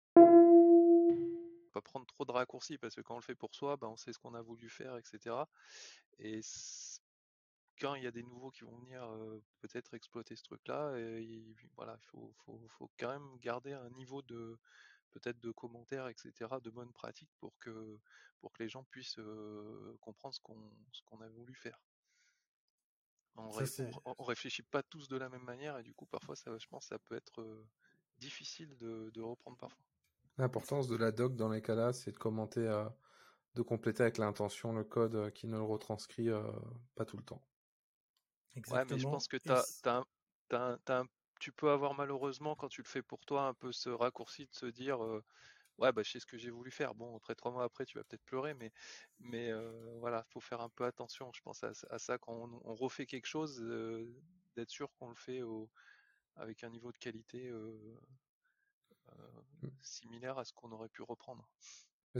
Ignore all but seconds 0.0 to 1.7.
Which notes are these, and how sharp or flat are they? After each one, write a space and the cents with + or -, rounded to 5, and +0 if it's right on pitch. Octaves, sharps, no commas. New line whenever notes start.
F4 -45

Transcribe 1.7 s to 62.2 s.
pas prendre trop de raccourcis parce que quand on le fait pour soi, ben, on sait ce qu'on a voulu faire, etc. Et quand il y a des nouveaux qui vont venir peut-être exploiter ce truc-là, il, voilà, il faut, quand même garder un niveau de, peut-être de commentaires, etc., de bonnes pratiques pour que, pour que les gens puissent comprendre ce qu'on, ce qu'on a voulu faire. On, on, réfléchit pas tous de la même manière et du coup parfois ça, je pense, ça peut être difficile de, de reprendre parfois. L'importance de la doc dans les cas-là, c'est de commenter, de compléter avec l'intention le code qui ne le retranscrit pas tout le temps. Exactement. Ouais, mais je pense que tu as, un tu peux avoir malheureusement, quand tu le fais pour toi, un peu ce raccourci de se dire ouais bah je sais ce que j'ai voulu faire. Bon, après trois mois après, tu vas peut-être pleurer, mais mais voilà, faut faire un peu attention. Je pense à, ça quand on, refait quelque chose, d'être sûr qu'on le fait au, avec un niveau de qualité mmh. similaire à ce qu'on aurait pu reprendre. Mais